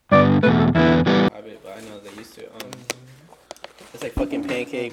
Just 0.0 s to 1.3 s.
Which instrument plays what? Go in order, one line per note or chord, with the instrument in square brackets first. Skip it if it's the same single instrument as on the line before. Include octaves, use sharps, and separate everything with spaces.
[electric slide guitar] G2 D3 B3 [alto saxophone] D5
[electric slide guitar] E2 B2 A3 [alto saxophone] B4
[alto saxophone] A4
[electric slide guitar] E2 D3 B3 [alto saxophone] E4
[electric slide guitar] E3 G3 B3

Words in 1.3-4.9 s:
have it, but I know they used to. Um, it's like fucking pancake